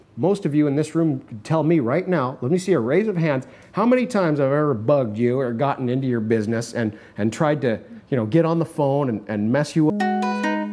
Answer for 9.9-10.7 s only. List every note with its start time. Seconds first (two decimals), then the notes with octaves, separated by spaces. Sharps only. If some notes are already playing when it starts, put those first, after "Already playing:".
Already playing: G#3
10.00 F#4
10.22 B4
10.43 D#4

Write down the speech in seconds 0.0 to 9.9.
most of you in this room could tell me right now, let me see a raise of hands, how many times have I've ever bugged you or gotten into your business and, and tried to, you know, get on the phone and, and mess you